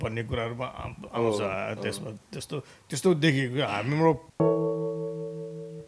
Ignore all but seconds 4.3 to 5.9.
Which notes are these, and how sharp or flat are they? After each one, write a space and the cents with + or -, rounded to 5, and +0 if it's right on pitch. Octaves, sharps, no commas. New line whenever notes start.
E3 -20 A4 +35 C#5 +5